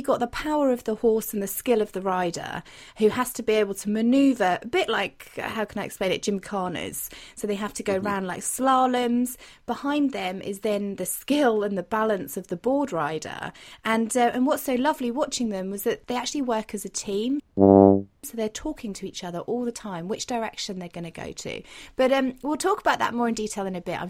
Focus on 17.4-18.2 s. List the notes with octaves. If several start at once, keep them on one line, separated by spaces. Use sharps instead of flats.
G2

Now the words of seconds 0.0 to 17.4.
got the power of the horse and the skill of the rider, who has to be able to manoeuvre a bit like how can I explain it, Jim gymkhanas. So they have to go mm-hmm. around like slaloms. Behind them is then the skill and the balance of the board rider. And uh, and what's so lovely watching them was that they actually work as a team,